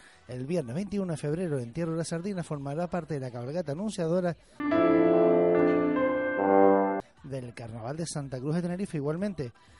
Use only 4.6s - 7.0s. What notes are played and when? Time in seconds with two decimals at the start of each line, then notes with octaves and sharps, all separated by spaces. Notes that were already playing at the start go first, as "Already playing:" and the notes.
Already playing: D4
4.71 F2 E4
5.13 C4
5.55 D4
5.96 C5
6.38 G2